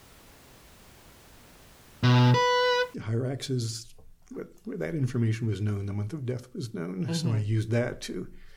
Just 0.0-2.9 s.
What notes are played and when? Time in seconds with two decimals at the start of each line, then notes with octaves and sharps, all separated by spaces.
2.03 B2
2.34 B4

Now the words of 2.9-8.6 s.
hyraxes. Where where that information was known, the month of death was known. So Mm-hmm. I used that to